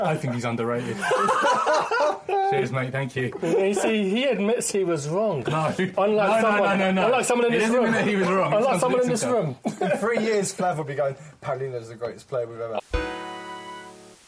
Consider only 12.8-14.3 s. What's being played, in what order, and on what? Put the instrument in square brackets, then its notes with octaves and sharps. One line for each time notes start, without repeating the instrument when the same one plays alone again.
[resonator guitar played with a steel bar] A2 F#3 D#4 [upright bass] E4 [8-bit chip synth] B4 [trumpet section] F#5 B5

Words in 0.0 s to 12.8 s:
I think he's underrated. Cheers, mate, thank you. You see, he admits he was wrong. No. Unlike No, no, someone, no, no, no. Unlike someone in He this room. he was wrong. Unlike someone in this contradicts room. In three years, Flav will be going, Paulinho's the greatest player we've ever had.